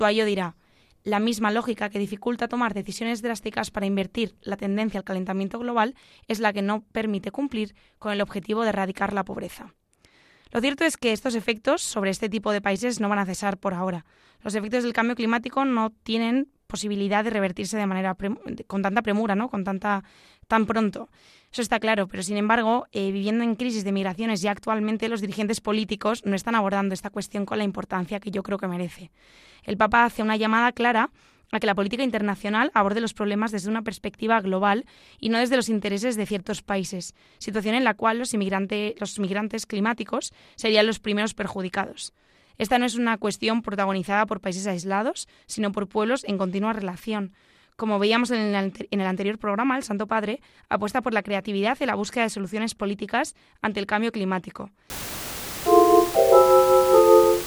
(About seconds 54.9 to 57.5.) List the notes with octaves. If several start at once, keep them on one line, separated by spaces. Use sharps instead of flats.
E4 F4 G#4 A4 F5 C6
G4 A#4 C5 C#5 E5 G5
F#4 C5 G#5 B5 E6
F4 A4 C5 A5 D#6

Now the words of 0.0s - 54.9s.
a ello dirá, la misma lógica que dificulta tomar decisiones drásticas para invertir la tendencia al calentamiento global es la que no permite cumplir con el objetivo de erradicar la pobreza. Lo cierto es que estos efectos sobre este tipo de países no van a cesar por ahora. Los efectos del cambio climático no tienen posibilidad de revertirse de manera con tanta premura, ¿no? Con tanta tan pronto. Eso está claro, pero sin embargo, eh, viviendo en crisis de migraciones ya actualmente, los dirigentes políticos no están abordando esta cuestión con la importancia que yo creo que merece. El Papa hace una llamada clara a que la política internacional aborde los problemas desde una perspectiva global y no desde los intereses de ciertos países, situación en la cual los, los migrantes climáticos serían los primeros perjudicados. Esta no es una cuestión protagonizada por países aislados, sino por pueblos en continua relación. Como veíamos en el, anterior programa, el Santo Padre apuesta por la creatividad y la búsqueda de soluciones políticas ante el cambio climático.